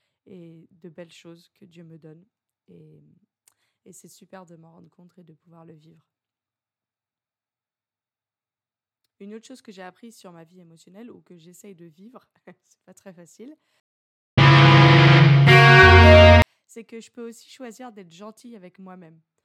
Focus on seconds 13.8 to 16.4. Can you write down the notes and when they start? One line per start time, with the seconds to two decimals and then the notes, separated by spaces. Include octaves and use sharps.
14.38 C#3 E3 F3
15.48 A#3 F#4
15.83 F2
16.03 D#5